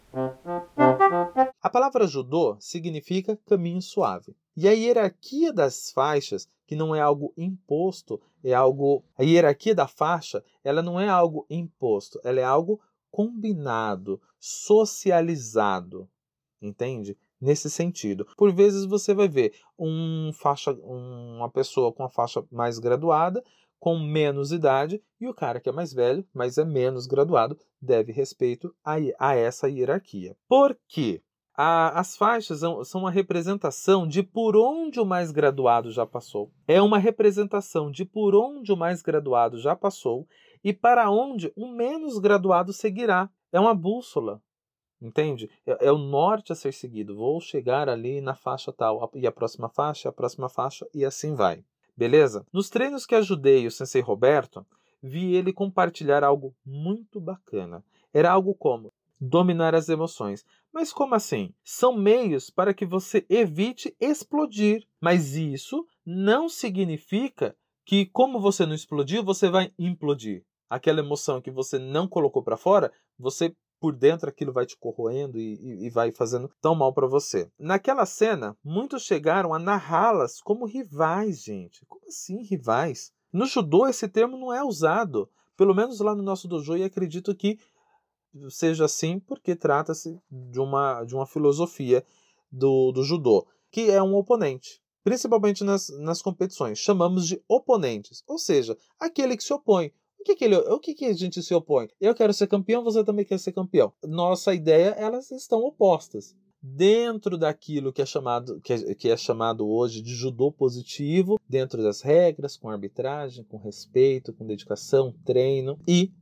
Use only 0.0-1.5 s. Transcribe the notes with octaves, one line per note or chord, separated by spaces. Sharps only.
C3
F3
C3 D4
G4
F3
C4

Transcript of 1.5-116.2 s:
A palavra judô significa caminho suave. E a hierarquia das faixas que não é algo imposto, é algo. A hierarquia da faixa, ela não é algo imposto, ela é algo combinado, socializado. Entende? Nesse sentido. Por vezes você vai ver um faixa, uma pessoa com a faixa mais graduada, com menos idade, e o cara que é mais velho, mas é menos graduado, deve respeito a, a essa hierarquia. Por quê? A, as faixas são uma representação de por onde o mais graduado já passou. É uma representação de por onde o mais graduado já passou e para onde o menos graduado seguirá. É uma bússola. Entende? É, é o norte a ser seguido. Vou chegar ali na faixa tal, e a próxima faixa, a próxima faixa, e assim vai. Beleza? Nos treinos que ajudei o Sensei Roberto, vi ele compartilhar algo muito bacana. Era algo como: dominar as emoções. Mas como assim? São meios para que você evite explodir. Mas isso não significa que, como você não explodiu, você vai implodir. Aquela emoção que você não colocou para fora, você por dentro aquilo vai te corroendo e, e, e vai fazendo tão mal para você. Naquela cena, muitos chegaram a narrá-las como rivais, gente. Como assim rivais? No judô esse termo não é usado. Pelo menos lá no nosso dojo, e acredito que seja assim porque trata-se de uma, de uma filosofia do, do judô, que é um oponente, principalmente nas, nas competições. Chamamos de oponentes, ou seja, aquele que se opõe. O que, que, ele, o que, que a gente se opõe? Eu quero ser campeão, você também quer ser campeão. Nossa ideia, elas estão opostas dentro daquilo que é chamado que é, que é, chamado hoje de judô positivo, dentro das regras, com arbitragem, com respeito, com dedicação, treino e